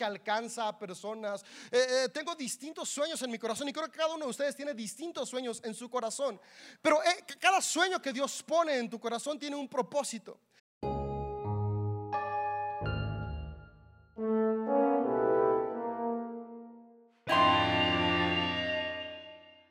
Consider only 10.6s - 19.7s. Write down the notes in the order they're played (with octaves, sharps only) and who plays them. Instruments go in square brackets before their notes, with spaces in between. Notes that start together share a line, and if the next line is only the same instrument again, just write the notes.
[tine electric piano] C#2 [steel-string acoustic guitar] G#4
[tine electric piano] G#2
D5 G#5
G#1 D2 F6
[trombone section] A3
A#3 B3 C#4
C#2 B2 E4 G4 A4 B4
A#3
[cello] F2 D4 [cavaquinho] E4 G5 C6 [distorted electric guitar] D#5 A5 [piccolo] F7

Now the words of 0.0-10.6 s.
alcanza a personas. Eh, eh, tengo distintos sueños en mi corazón y creo que cada uno de ustedes tiene distintos sueños en su corazón. Pero eh, cada sueño que Dios pone en tu corazón tiene un propósito.